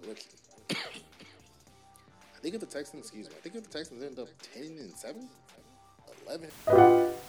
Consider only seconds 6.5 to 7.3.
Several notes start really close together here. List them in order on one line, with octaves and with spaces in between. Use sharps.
D#5 B4 G4 F4 F#5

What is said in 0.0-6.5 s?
rookie. I think if the Texans, excuse me, I think if the Texans end up 10 and 7, 11